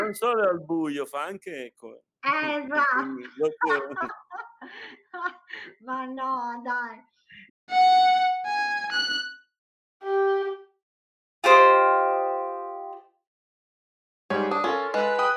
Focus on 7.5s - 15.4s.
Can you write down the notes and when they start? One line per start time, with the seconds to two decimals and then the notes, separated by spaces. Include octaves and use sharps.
7.71 F#5
8.46 G#5
8.92 F#6
10.04 G4
11.44 F4 G4 C5 D#5
14.30 G#2 G3 G#4 C#5
14.51 D4 D#6
14.64 C#4 F4 A4 A#4
14.94 G#3 B4
15.19 G5 B5 D#6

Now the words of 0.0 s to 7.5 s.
non solo al buio, fa anche eco. Eh, esatto. Ma no, dai.